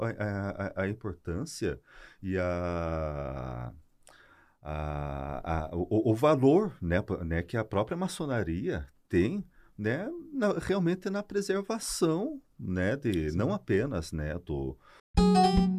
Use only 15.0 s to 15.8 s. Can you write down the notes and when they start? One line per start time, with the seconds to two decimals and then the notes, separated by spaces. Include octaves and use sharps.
15.17 F#3 G#4
15.35 F#4
15.44 G4
15.57 F#3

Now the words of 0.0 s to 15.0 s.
a, a- a- a importância e a, a- a- o, o valor né, né, que a própria maçonaria tem né, na- realmente na preservação né, de, Sim. não apenas né, do,